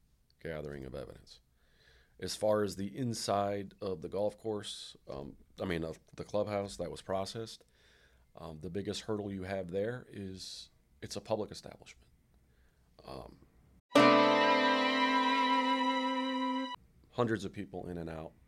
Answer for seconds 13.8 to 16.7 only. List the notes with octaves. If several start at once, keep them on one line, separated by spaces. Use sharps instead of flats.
C3 A3 B3 C4 D4 B5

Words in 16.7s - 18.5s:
hundreds of people in and out